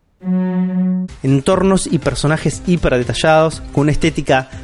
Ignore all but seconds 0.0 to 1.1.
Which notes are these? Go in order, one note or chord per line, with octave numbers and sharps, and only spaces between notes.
F#3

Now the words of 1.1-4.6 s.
entornos y personajes hiper detallados, con una estética